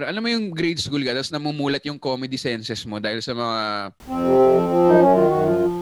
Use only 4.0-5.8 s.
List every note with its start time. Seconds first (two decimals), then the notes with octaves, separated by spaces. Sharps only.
4.08 F2 C4
4.24 C3
4.39 F2
4.54 F3
4.69 F3
4.84 F#2 D#4
4.99 F#2 C#4
5.14 D#3 F4
5.30 F#2 F#4
5.45 F3 F4
5.60 F3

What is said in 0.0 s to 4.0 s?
Alam mo yung grade school ka, tapos namumulat yung comedy senses mo dahil sa mga